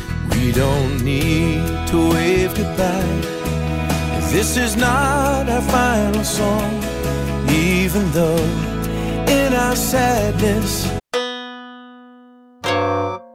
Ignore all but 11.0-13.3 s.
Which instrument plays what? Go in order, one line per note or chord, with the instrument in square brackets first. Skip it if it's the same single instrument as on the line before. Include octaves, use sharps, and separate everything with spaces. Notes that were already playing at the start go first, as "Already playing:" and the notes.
[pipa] B3
[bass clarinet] G2 [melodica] F#3 D6 [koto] A#3 C5 C#5